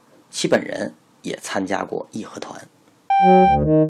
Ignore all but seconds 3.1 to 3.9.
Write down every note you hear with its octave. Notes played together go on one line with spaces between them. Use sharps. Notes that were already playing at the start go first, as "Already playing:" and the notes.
Already playing: G5
F#3
D2
D#3